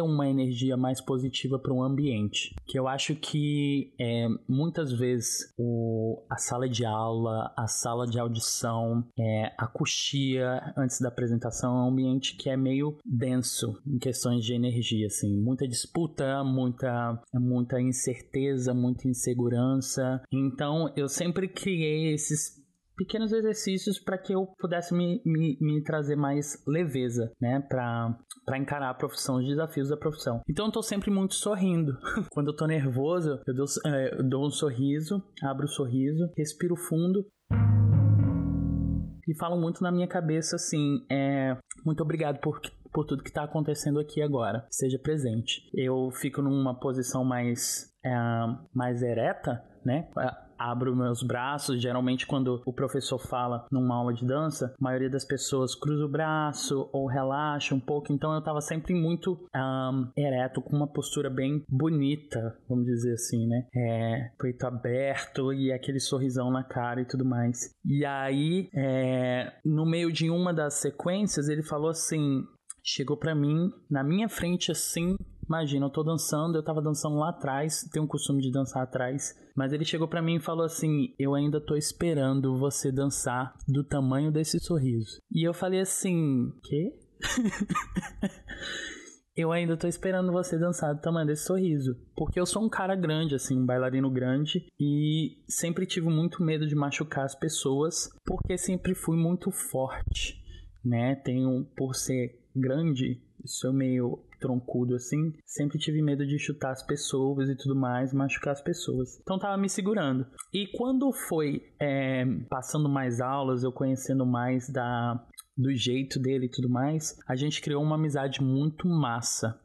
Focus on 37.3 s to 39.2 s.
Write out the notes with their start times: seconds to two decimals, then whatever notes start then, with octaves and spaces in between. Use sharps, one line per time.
37.50 G#1 G#2 B2 A#3
37.92 G#2 D#3 F3 C#4
38.19 E1 C#4